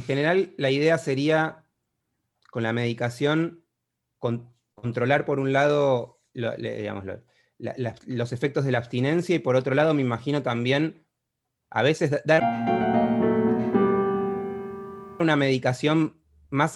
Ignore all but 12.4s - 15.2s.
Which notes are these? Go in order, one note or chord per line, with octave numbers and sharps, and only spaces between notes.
A#2 F5 G5
F#3 A3 F5 G5
E5 F#5
A#2 D#5 F5
F#3 A3
B2
G3 B3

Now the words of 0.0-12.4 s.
general, la idea sería, con la medicación, controlar por un lado los efectos de la abstinencia y por otro lado, me imagino también, a veces dar